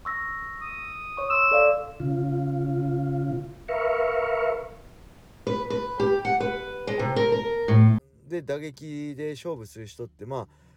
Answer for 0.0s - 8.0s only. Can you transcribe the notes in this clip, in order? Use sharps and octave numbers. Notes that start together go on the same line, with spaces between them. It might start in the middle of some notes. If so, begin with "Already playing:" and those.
C#6 E6 A#6
D#6
C#5 C#6
C6 E6
A4 D5 F5
C#3 F4
A#4 B4 E5 F5 C#6
B4
B4
G4
F#5
B4
G#3
C3
A#4
A#4
A2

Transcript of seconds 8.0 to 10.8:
で打撃で勝負する人ってまあ